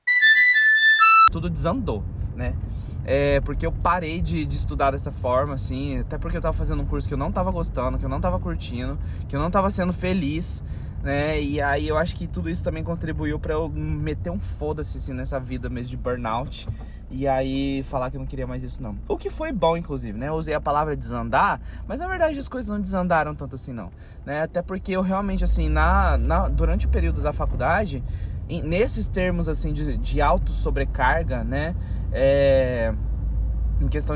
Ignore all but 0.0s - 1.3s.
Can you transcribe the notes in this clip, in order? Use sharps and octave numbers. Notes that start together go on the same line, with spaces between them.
B6
A6
B6
A6
E6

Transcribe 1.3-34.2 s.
tudo desandou, né? É, porque eu parei de, de, estudar dessa forma, assim, até porque eu tava fazendo um curso que eu não tava gostando, que eu não tava curtindo, que eu não tava sendo feliz, né? E aí eu acho que tudo isso também contribuiu para eu meter um foda-se assim, nessa vida mesmo de burnout. E aí falar que eu não queria mais isso não. O que foi bom, inclusive, né? Eu usei a palavra desandar, mas na verdade as coisas não desandaram tanto assim não, né? Até porque eu realmente assim, na, na durante o período da faculdade, nesses termos assim de, de auto sobrecarga, né? É, em questão